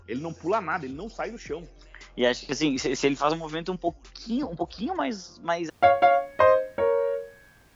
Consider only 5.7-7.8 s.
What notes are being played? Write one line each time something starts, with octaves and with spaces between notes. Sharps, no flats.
C#5 F5
C#5 F5
C5 D#5
A#4 C#5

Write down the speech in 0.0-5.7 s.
Ele não pula nada, ele não sai do chão. E acho que assim, se, ele faz um movimento um pouquinho, um pouquinho mais, mais